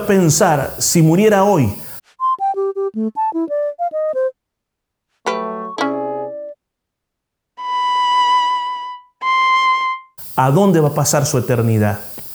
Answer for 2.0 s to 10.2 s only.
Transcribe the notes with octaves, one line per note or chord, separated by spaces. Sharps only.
C6
G5
G4
G4
A3
A5
E4
D5
F5
D#5
C5
F#3 G3 A3 G4 B4 C#6
C3 C#4 E4 G#4 D5
B5
C6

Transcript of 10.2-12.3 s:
a dónde va a pasar su eternidad.